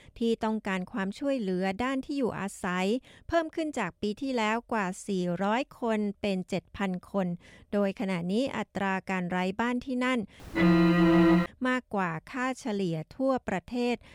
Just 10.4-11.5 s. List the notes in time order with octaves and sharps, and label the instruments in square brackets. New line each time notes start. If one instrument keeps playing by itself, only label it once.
[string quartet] F3 [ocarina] E4
[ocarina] E4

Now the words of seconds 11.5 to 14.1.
มากกว่าค่าเฉลี่ยทั่วประเทศ